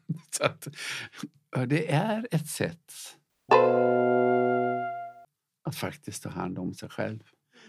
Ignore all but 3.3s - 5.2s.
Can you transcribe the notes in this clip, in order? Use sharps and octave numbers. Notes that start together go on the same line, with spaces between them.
B2 A4 B4 C5 F5